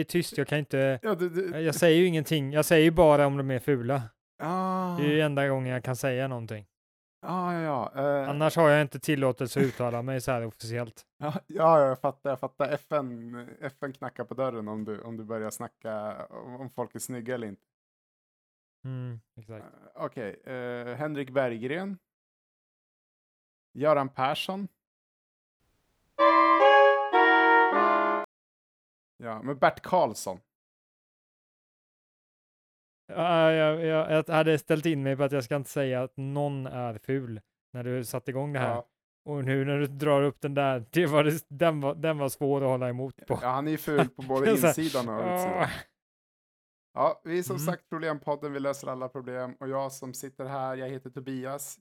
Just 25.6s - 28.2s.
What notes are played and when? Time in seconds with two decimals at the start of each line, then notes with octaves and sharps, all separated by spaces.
26.18 E4 D5 C6
26.60 G#4 C#5 G#5
27.13 E4 F#4 A#4
27.73 G#3 D4 E4 F4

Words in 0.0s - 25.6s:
tyst, jag kan inte, Ja, du, du. jag säger ju ingenting, jag säger ju bara om de är fula. Ah, Det är ju enda gången jag kan säga någonting. Ah, ja, ja. Eh, Annars har jag inte tillåtelse att uttala mig så här officiellt. ja, ja, jag fattar. Jag fattar. FN, FN knackar på dörren om du, om du börjar snacka om, om folk är snygga eller inte. Mm, exakt. Eh, Okej. eh, Henrik Berggren. Göran Persson.